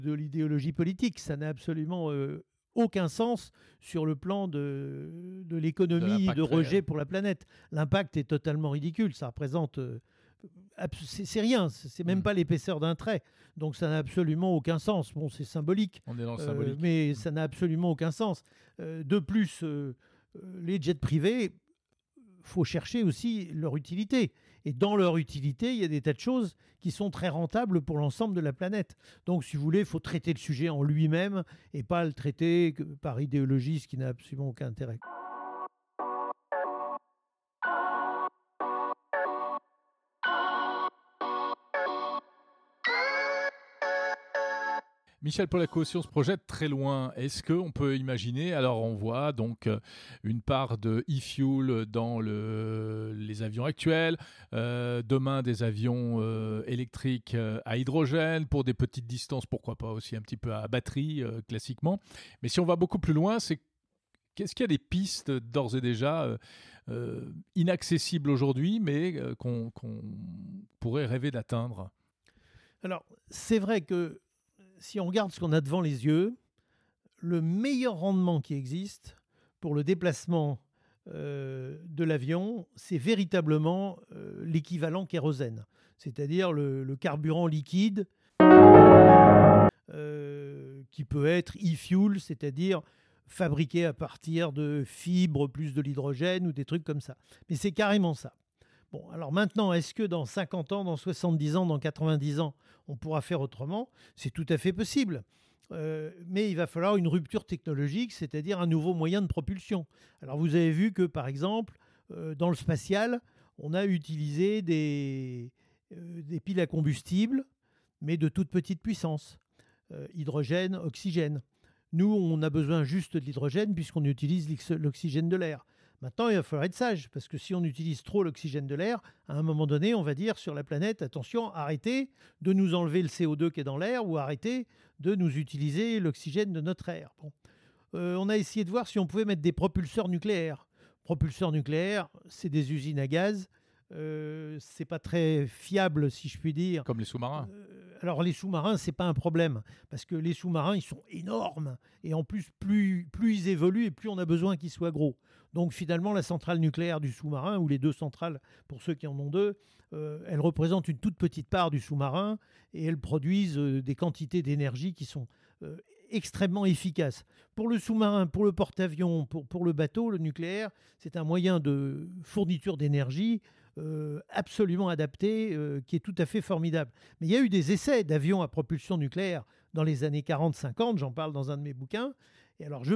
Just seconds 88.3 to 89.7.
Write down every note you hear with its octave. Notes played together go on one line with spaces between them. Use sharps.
F#3 D#4
F#4
G#2
G#4
A1 A4
C#5
A1
F#5
F#3 G#5
G#2
A1